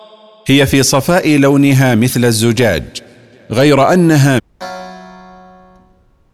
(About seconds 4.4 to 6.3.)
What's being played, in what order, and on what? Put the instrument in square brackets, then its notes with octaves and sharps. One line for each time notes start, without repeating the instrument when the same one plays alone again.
[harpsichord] F#3 E4 F4